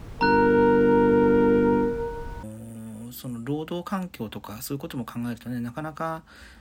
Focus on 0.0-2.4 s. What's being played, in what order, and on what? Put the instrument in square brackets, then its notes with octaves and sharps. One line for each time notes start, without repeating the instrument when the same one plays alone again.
[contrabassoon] G1 [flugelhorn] A#4 [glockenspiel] A#5 F#6